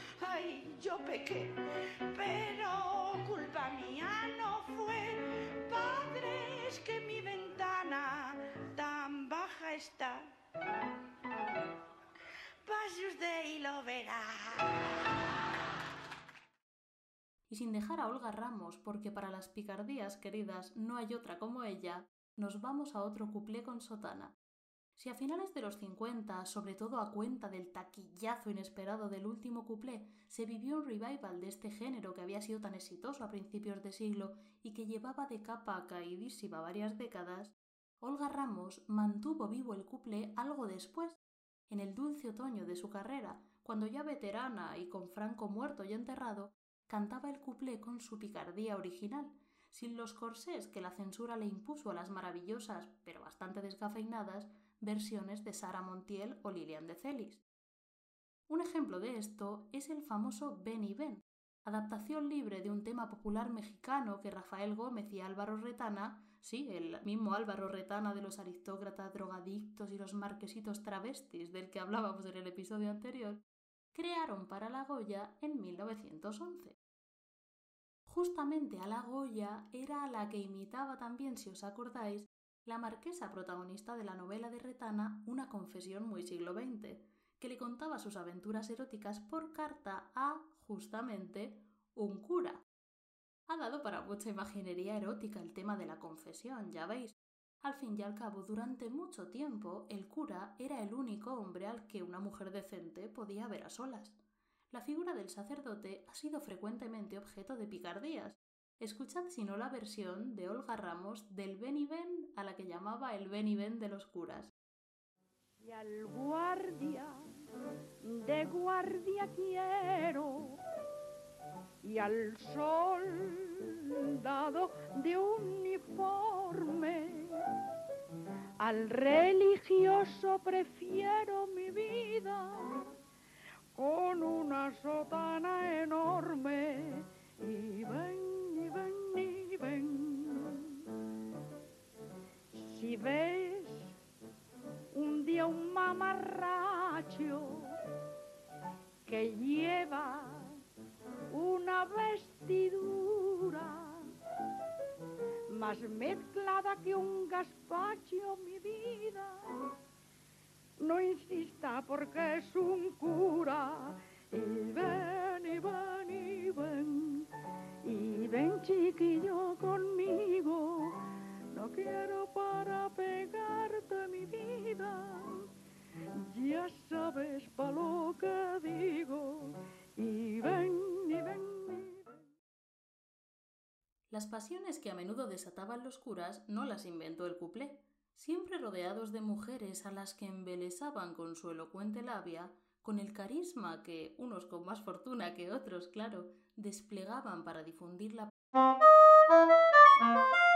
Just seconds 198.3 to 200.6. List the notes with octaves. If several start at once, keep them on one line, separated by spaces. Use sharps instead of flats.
C4
D#5
E4
E5
D5
C#6
A#3
C5
F5